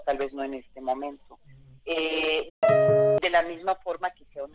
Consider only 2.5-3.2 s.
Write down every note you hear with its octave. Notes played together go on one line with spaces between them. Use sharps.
E5
C#3 D#5
C#3